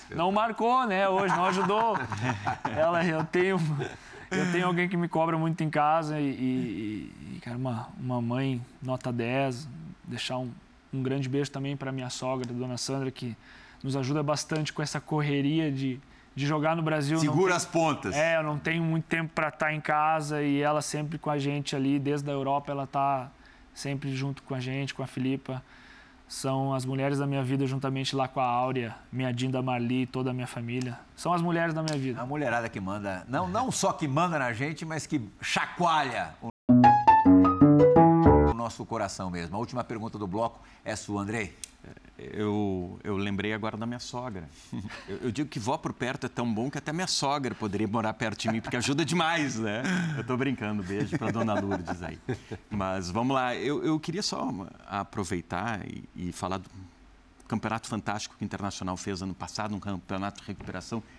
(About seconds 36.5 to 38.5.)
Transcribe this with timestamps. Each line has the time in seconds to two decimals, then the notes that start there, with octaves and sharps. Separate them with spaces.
36.69 B2
36.84 G#5
37.07 A5
37.25 F#2
37.45 D#6
37.61 D3
37.79 B4
37.96 E3
38.25 D2